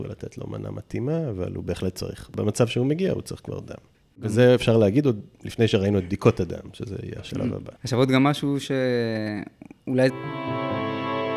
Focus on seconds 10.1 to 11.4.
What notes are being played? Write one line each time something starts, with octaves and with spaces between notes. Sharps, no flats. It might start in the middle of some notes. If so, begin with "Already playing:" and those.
Already playing: C3 C4 E4 A4 C#5
C#3
C3
G#2